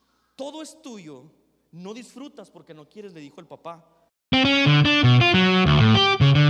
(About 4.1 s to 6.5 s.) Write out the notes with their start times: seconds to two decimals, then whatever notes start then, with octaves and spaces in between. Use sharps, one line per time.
4.33 C4
4.45 C#4
4.66 D3
4.85 D4
5.03 B2
5.21 F4
5.34 F#3
5.66 D2
5.79 A2
5.95 G4
6.21 C#3
6.35 D3